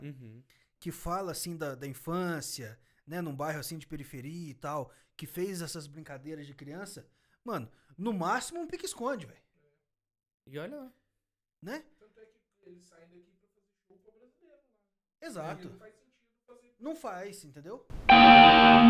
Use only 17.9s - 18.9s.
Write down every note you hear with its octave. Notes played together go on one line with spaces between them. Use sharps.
A#3 G5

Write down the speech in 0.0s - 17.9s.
Uhum. que fala assim da, da infância, né, num bairro assim de periferia e tal, que fez essas brincadeiras de criança, mano, no máximo um pique-esconde, velho, E olha lá. Né? Tanto é que eles saem daqui pra fazer show pra brasileiro lá. né? Exato. Não faz sentido fazer. Não faz, entendeu?